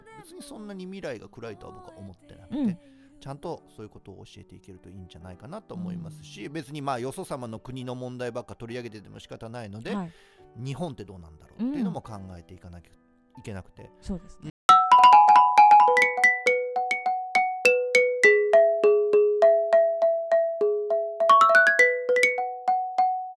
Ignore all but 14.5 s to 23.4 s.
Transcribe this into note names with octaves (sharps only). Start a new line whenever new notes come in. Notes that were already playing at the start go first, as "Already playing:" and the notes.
F#5 E6
B5
F#5
B5
G#5
F#5 G#5
B5
F#5 G#5
G#5
B5
B4
B6
C#7
F#5
B6
B4 C#7
F#5
C#7
F#5
F#5 C#7
B4 E7
B4 C#7
G#4 B6
E5
G#4
G#4
E5
E5
E5
E5
G#4
E5
E5
C#6
E6
E5
F#6
G#6
B4 B6
B4
B6
C#7
F#5
F#5
F#5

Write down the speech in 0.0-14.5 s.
別にそんなに未来が暗いとは僕は思ってなくて、うんちゃんとそういうことを教えていけるといいんじゃないかなと思いますし、別にまあよそ様の国の問題ばっか取り上げてても仕方ないので、はい、日本ってどうなんだろうっていうのも考えていかなきゃいけなくて、そうですね。